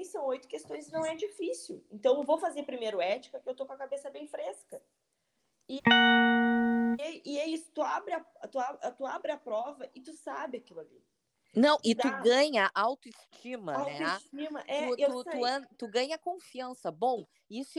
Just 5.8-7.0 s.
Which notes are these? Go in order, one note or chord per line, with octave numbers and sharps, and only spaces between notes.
A#3 F#5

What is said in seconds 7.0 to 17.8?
é, e é isso, tu abre a, tu, tu abre a prova e tu sabe aquilo ali. Não, e tu ganha autoestima, autoestima né? É, tu, tu, tu, tu, ganha confiança. Bom, isso